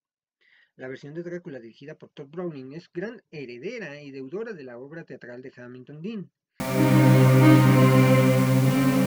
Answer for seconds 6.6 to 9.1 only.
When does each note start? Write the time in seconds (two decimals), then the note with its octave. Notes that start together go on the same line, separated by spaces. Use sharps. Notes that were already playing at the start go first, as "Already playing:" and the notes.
Already playing: C3 G3
6.76 D#4
7.40 D#4
7.71 C4
8.64 C#3 G3 C4